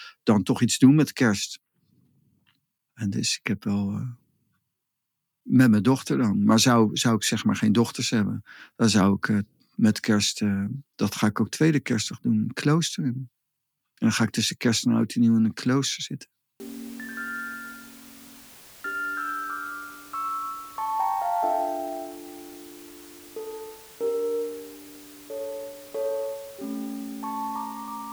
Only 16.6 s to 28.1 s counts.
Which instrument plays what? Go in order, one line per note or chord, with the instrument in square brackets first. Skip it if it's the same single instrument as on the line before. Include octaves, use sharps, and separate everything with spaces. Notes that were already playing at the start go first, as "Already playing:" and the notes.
Already playing: [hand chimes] A#3 C#4 G4
A6
G6
F6 A6
D4 G4 F6 A6
E6 G6
D6 F6
C#6 E6
A5 C#6
G5 A#5
F5 A5
D4 F4 A4 E5 G5
A4
D4 G4 A#4
A4 C#5
A4 C#5
A3 C#4 G4
A5 C#6
A#5 D6
A#5 D6